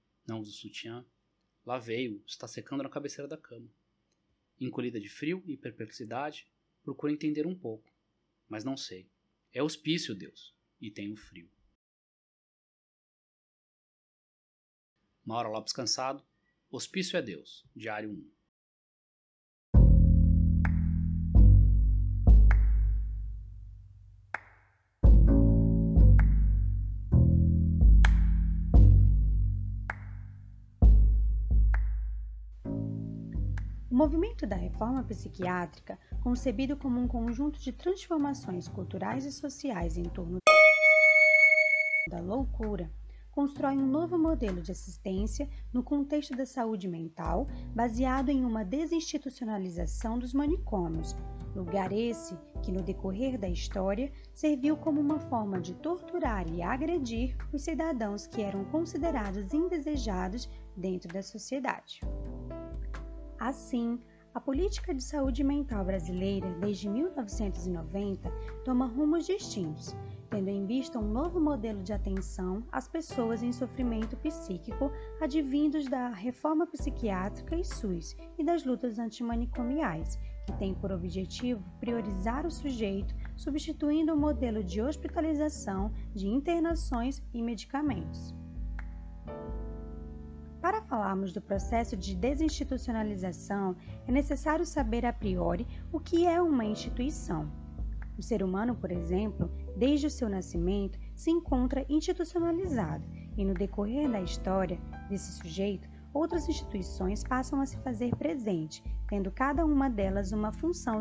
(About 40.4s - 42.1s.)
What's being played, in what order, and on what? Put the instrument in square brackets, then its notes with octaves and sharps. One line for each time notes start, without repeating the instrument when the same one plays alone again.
[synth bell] D#5 [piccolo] C#7